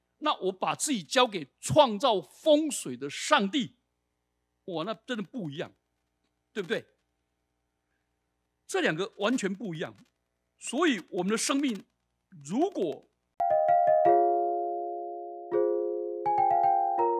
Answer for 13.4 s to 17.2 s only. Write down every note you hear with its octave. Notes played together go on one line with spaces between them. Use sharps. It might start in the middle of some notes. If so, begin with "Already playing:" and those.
Already playing: F5 G5
D#5
F5
D#5
F4 G#4 C#5 F5
F4 G#4 C5
G#5
G5
F5
G5
F4 A#4 C#5 A#5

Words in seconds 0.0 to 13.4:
那我把自己交给创造风水的上帝，哇，那真的不一样。对不对？这两个完全不一样，所以我们的生命如果